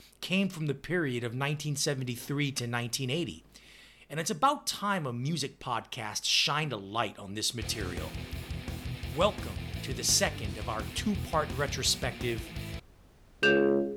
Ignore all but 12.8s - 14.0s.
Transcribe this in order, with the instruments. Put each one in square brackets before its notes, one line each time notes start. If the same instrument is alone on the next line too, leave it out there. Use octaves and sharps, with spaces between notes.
[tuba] C#2 [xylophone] G#4 G6 F7